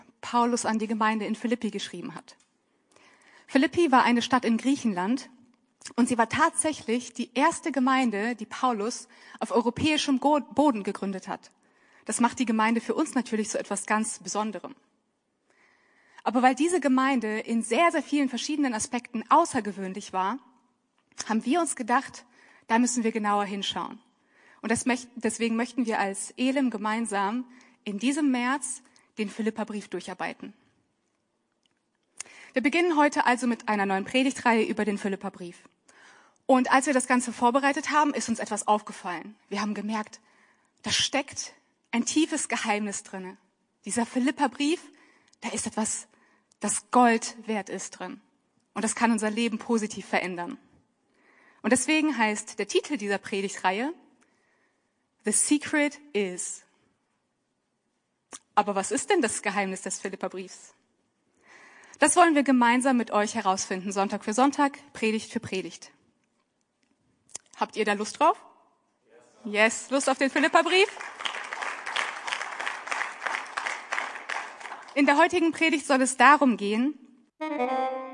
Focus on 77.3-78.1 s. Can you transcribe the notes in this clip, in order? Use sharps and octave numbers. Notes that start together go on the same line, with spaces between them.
D#4
D4
B3
C4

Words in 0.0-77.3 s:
Paulus an die Gemeinde in Philippi geschrieben hat. Philippi war eine Stadt in Griechenland und sie war tatsächlich die erste Gemeinde, die Paulus auf europäischem Boden gegründet hat. Das macht die Gemeinde für uns natürlich so etwas ganz Besonderem. Aber weil diese Gemeinde in sehr, sehr vielen verschiedenen Aspekten außergewöhnlich war, haben wir uns gedacht, da müssen wir genauer hinschauen. Und deswegen möchten wir als Elim gemeinsam in diesem März den Philipperbrief durcharbeiten. Wir beginnen heute also mit einer neuen Predigtreihe über den Philipperbrief. Und als wir das Ganze vorbereitet haben, ist uns etwas aufgefallen. Wir haben gemerkt, da steckt ein tiefes Geheimnis drinne. Dieser Philipperbrief, da ist etwas das Gold wert ist drin. Und das kann unser Leben positiv verändern. Und deswegen heißt der Titel dieser Predigtreihe The Secret is. Aber was ist denn das Geheimnis des Philipperbriefs? Das wollen wir gemeinsam mit euch herausfinden, Sonntag für Sonntag, Predigt für Predigt. Habt ihr da Lust drauf? Yes, Lust auf den Philipperbrief? In der heutigen Predigt soll es darum gehen,